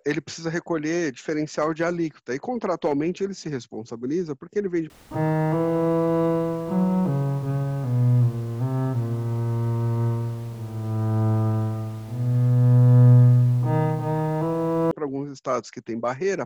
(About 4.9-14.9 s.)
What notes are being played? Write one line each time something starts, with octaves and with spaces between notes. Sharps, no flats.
D#3
E3
F#3
C#3
C#3
B2
A#2
C3
A#2
A2
B2
D#3
D#3
E3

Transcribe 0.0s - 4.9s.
ele precisa recolher diferencial de alíquota. E contratualmente ele se responsabiliza porque ele vende